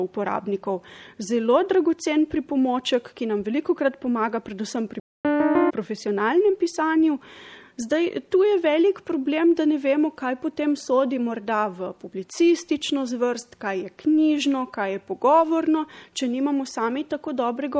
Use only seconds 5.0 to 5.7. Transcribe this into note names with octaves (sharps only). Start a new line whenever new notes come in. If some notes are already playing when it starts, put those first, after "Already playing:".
D4
D#4
F4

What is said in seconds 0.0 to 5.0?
uporabnikov. Zelo dragocen pripomoček, ki nam veliko krat pomaga, predvsem pri